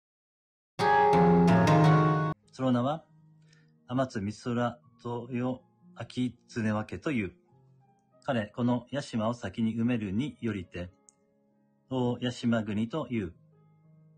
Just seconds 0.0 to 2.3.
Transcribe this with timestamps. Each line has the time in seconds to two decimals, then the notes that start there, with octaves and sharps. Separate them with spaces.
0.79 F#3 G4 G#4
1.13 F2
1.48 F#2 A2 C#3
1.67 D#3 F4
1.84 F#4 F#5